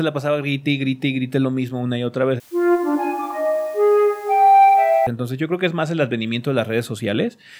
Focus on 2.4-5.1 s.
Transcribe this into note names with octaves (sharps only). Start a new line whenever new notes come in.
F4
D4
G#5
D6
D#5
G#4
G5
E5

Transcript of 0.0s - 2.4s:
se la pasaba grite y grite y grite lo mismo una y otra vez.